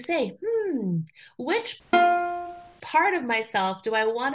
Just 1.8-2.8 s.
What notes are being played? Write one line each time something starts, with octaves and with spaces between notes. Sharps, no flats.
F4